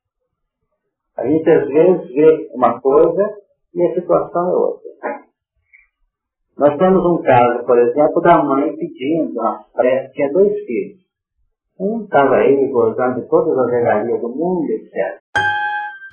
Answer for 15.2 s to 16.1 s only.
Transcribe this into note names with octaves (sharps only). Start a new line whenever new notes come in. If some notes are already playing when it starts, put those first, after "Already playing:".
G#5 G6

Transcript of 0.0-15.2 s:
A gente às vezes vê uma coisa e a situação é outra. Nós temos um caso, por exemplo, da mãe pedindo uma prece, tinha dois filhos. Um estava aí gozando de todas as regalias do mundo, etc.